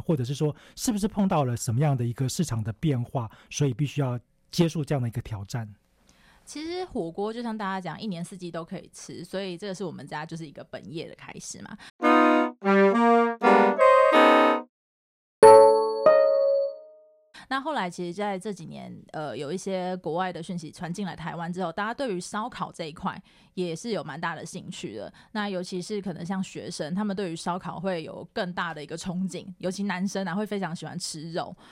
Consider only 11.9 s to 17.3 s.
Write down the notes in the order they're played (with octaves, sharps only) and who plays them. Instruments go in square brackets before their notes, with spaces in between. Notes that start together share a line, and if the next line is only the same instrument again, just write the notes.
[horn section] B3 D#4 F4
G3
A#3
G3 G#3 A#3 B3 D4
C5 C#5 D#5
B3 C#4 D#4 G4 A4 C5
[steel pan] A4 [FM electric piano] C#5
[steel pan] D#5